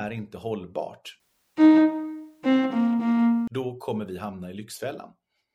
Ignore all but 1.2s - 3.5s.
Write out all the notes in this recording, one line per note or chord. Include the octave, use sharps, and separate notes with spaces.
D#4
C4
A#3
A#3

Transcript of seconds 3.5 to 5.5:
Då kommer vi hamna i Lyxfällan.